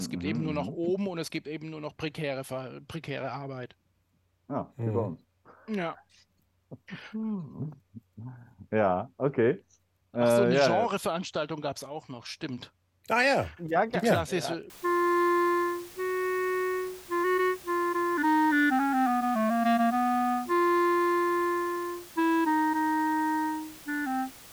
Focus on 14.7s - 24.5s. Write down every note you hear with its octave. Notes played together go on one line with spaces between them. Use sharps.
F4
F#4
F4
F#4
F#4
F4
F4
D4
D#4
D4
C4
C#4
C4
B3
B3
A3
A#3
A#3
A#3
B3
F4
E4
D#4
D#4
D4
C4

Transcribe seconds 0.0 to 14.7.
Es gibt eben nur noch mhm. oben und es gibt eben nur noch prekäre, prekäre Arbeit. Ja, wie bei uns. Ja. Ja, okay. Ach so, eine äh, ja, Genreveranstaltung gab es auch noch, stimmt. Ah ja. ja klassische, ja.